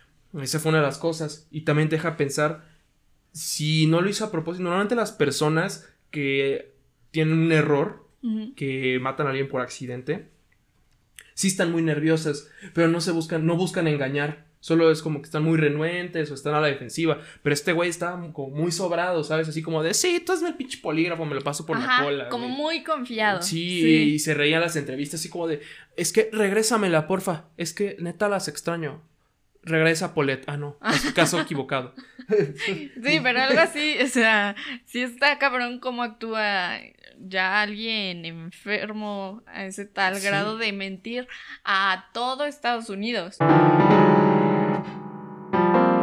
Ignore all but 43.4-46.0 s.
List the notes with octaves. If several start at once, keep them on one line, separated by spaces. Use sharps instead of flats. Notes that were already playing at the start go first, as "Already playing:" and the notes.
Already playing: D3 E3
D#3 F3
G3
F#3 G#3
F3 G3
A#3 C4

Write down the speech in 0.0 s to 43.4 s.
Esa fue una de las cosas y también te deja pensar si no lo hizo a propósito. Normalmente las personas que tienen un error que matan a alguien por accidente, sí están muy nerviosas, pero no se buscan, no buscan engañar. Solo es como que están muy renuentes o están a la defensiva. Pero este güey está como muy sobrado, ¿sabes? Así como de, sí, tú hazme el pinche polígrafo, me lo paso por Ajá, la cola. como güey". muy confiado. Sí, y se reía las entrevistas así como de, es que regrésamela, porfa. Es que neta las extraño. Regresa Polet. Ah, no, caso, caso equivocado. Sí, pero algo así, o sea, sí está cabrón cómo actúa ya alguien enfermo a ese tal Sí. grado de mentir a todo Estados Unidos.